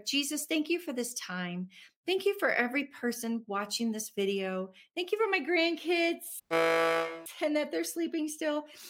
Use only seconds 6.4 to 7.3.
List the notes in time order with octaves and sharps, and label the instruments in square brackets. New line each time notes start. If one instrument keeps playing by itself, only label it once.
[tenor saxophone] E3